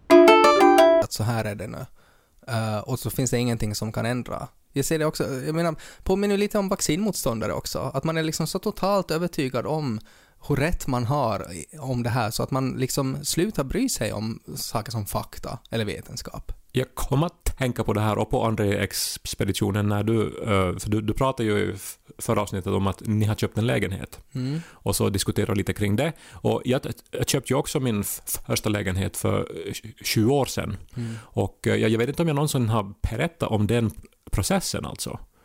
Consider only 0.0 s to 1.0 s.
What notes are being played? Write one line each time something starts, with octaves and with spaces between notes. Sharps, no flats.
D4 E4 F4
A4
D5
G4
D4 F4 G5
E4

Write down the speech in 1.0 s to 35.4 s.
att så här är det nu. Eh, och så finns det ingenting som kan ändra. Jag ser det också, jag menar, påminner lite om vaccinmotståndare också. Att man är liksom så totalt övertygad om hur rätt man har om det här så att man liksom slutar bry sig om saker som fakta eller vetenskap. Jag kom att tänka på det här och på André-expeditionen när du, eh, för du, du pratade ju i förra avsnittet om att ni har köpt en lägenhet. Mm. Och så diskuterade lite kring det. Och jag, jag köpte ju också min första lägenhet för eh, 20 år sedan. Mm. Och eh, jag, jag vet inte om jag någonsin har berättat om den processen alltså.